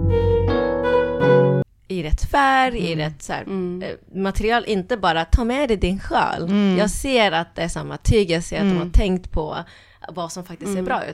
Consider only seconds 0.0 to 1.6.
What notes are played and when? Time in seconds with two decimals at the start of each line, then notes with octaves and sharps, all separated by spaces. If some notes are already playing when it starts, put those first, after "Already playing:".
Already playing: G1 F#2 E3
0.11 A#4
0.47 E3 B3 D4 A#4 C#5
0.84 B4
1.20 C#3 F#3 C#4 B4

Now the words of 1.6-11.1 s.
i rätt färg, i rätt så här, Mm. eh, material, inte bara ta med dig din sjal. Jag ser att det är samma tyg, jag ser att de har tänkt på vad som faktiskt ser bra ut.